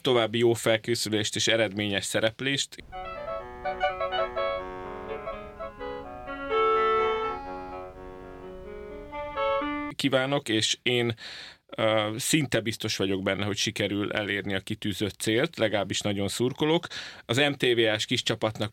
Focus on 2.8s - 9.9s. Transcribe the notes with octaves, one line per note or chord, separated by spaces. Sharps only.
F#3 F#5
E5
B2 D5
C#5 E5
B2
F#3 D5 F#5
D5 F#5
F#3
C#5 E5
B2 F#5
C#5 E5
F#2 C#5 E5
F#2
G#3
D3 A4 C#5
C#5 E5
G#3
G#3
C#5 E5
C#4 G#4 B4
B2
C#4
C#4 F#4 A4
A3
B2
C#4
F#2
F#2
F#2
C#3
F#3
G#3
D4
D4
D4 A4 C#5
D4